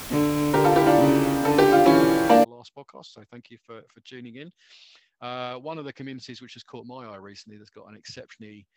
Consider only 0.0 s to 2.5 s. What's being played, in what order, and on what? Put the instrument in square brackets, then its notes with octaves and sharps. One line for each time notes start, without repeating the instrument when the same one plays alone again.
[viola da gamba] D3
[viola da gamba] D3 [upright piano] G4 A#4
[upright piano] F4 A4
E4 G4
D4 F4
[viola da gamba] C#3
[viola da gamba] D3 [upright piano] A4
[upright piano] G4
F4
[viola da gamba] E3 [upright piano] C#4 E4
[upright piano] A#3 D4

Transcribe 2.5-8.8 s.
last podcast. So thank you for, for tuning in. Uh, one of the communities which has caught my eye recently that's got an exceptionally